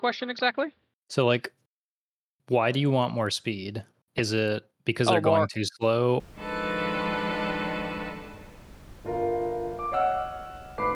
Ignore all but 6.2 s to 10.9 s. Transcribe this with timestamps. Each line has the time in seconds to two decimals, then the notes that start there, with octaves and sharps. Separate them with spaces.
6.37 D#3 F3 G#3 D4 A4 B4
9.05 G1 F4 A#4
9.79 D6
9.91 C#5 D#5 F#5 E6 F6
10.78 G#1 B4 B5 D6 C7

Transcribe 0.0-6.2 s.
question exactly? So like why do you want more speed? Is it because Oh, they're going too slow